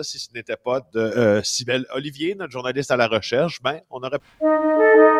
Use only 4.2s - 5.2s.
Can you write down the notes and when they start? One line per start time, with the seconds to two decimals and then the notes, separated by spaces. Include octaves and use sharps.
4.41 D#4 D#5
4.59 D#4
4.77 A4
4.96 D#4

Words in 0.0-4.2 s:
Si ce n'était pas de euh, Olivier, notre journaliste à la recherche, ben on n'aurait